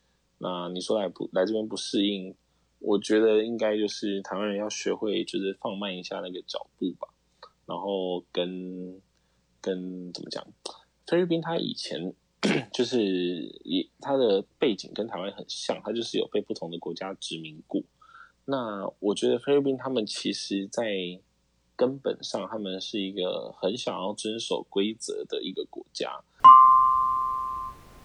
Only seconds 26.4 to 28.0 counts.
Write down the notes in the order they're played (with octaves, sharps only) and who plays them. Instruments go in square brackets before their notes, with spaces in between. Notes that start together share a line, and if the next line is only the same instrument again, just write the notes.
[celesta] C6 D6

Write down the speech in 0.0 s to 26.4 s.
那你说来不来这边不适应？我觉得应该就是台湾人要学会，就是放慢一下那个脚步吧。然后跟跟怎么讲，菲律宾他以前就是也他的背景跟台湾很像，他就是有被不同的国家殖民过。那我觉得菲律宾他们其实，在根本上，他们是一个很想要遵守规则的一个国家，